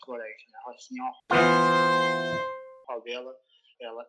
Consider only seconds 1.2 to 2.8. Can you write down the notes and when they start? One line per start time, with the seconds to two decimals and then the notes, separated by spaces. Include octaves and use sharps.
1.31 E3 B3 F4 C5 C6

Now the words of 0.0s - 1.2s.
floresta. Né? A Rocinha é uma